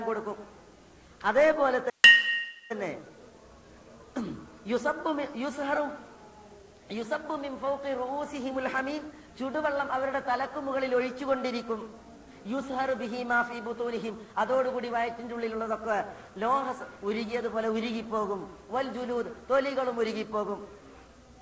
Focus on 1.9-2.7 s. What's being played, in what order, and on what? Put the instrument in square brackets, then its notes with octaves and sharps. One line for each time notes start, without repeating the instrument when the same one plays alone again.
[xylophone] A#6 F7 F#7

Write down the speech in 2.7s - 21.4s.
തന്നെ യുസബ്ബു മി- യുസ്ഹറും യുസബ്ബു മിൻ ഫൗഖി ചുടുവെള്ളം അവരുടെ തലക്കു മുകളിൽ ഒഴിച്ചുകൊണ്ടിരിക്കും ബിഹി അതോടുകൂടി വയറ്റിന്റെ ഉള്ളിലുള്ളതൊക്കെ ലോഹ ഉരുകിയതുപോലെ ഉരുകിപ്പോകും. വൽ ജുലൂദ് തൊലികളും ഉരുകിപ്പോകും.